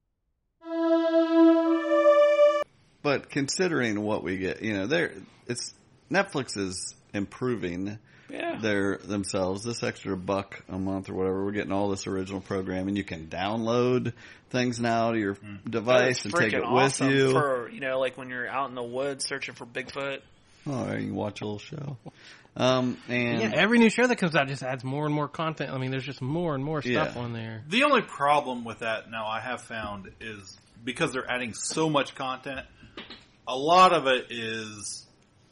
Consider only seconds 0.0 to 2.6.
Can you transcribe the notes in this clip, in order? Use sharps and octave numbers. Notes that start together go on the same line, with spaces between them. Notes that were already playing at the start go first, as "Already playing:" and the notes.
E4
D5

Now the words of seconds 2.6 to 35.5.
But considering what we get, you know, there it's Netflix is improving Yeah. their themselves. This extra buck a month or whatever, we're getting all this original programming. You can download things now to your device and take it Freaking with you. for you know, like when you're out in the woods searching for Bigfoot. oh, you can watch a little show. Um, and Yeah, every new show that comes out just adds more and more content. I mean, there's just more and more stuff Yeah. on there. The only problem with that now I have found is because they're adding so much content, a lot of it is